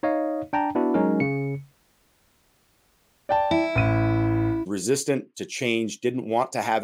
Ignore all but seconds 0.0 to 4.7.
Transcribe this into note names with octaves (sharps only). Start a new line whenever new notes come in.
D#4 C#5 D#5 F5
D4 G5 A5 A#5
B3 D4 E4 F#4
F#3 G#3 C#4 D#4 A#4
C#3 C#7
D5 G5 A5
E4
A1 D#7